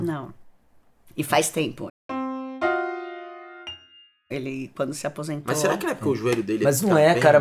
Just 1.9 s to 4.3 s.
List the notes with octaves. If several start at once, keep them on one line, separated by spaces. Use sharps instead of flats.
C4
F4 F#4 D#5 F5
F7